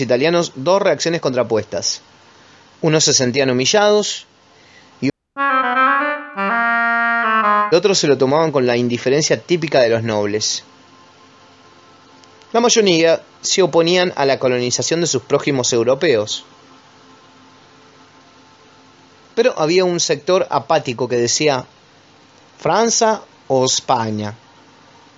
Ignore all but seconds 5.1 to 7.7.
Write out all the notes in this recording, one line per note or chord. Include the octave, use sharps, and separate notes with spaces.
C#4
C4
B3
C4
C#4
D4
G3
A#3
A3
G#3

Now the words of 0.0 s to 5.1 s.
italianos dos reacciones contrapuestas. Unos se sentían humillados y